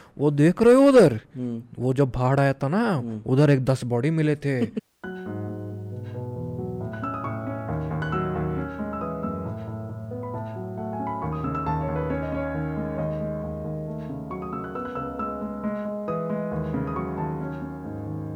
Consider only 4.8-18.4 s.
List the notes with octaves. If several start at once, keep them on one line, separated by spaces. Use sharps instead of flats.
F#3 F#6
G#2
G#2
G#2
B2
B2
E2
F#3
A2
F#6
C#4 E6
D#6
A2 C#6
C#4
D#2
D#2
F#6
F#3 E6
D#2
C#4
G#3
E6
E3 D#6
F#2 E6
A2
A2
A2
B3
B5
A2 A5
F#3
A3 F#5
G#5
C#4
B5
D#2 C#6
D#6
C#3 E6
E6
D#2 A5
C#5
D#2
B4
C#4 C#5
D#5
C#4 C#5
D#3
G#3
C#5
D#2 D#5
G#3
D#2
D#2
A3
C#3
F#3 C#6
D#6
C#3 E6
F#6
B3 E6
F#6
C#2 E6
G#3 E6
G#3
G#3
G#3
E3 D#6
G#3
D#2
C#3
D#6
F#3 C#6
D#2 A5
C#4
C#4
G#2
D#3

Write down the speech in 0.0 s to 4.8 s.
वो देख रहे हो उधर? हम्म। वो जब भाड़ आया था ना हम्म। उधर एक दस बॉडी मिले थे